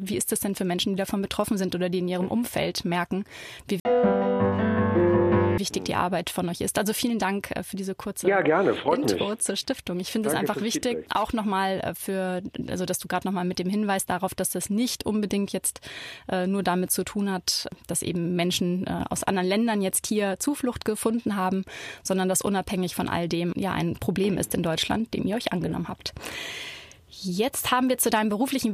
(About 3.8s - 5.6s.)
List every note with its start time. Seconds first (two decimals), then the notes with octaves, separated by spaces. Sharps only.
3.85 B3 F5
4.03 G3
4.22 B3
4.40 G2
4.59 A3
4.77 G2
4.95 F3
5.13 G2
5.32 G2